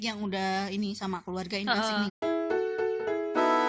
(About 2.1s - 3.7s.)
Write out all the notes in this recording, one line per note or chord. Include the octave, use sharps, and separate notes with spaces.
E4 G#4
F#4 A4
F#4 A4
A4
E4 G#4
B3 D#4 E4 F#4 A4 E5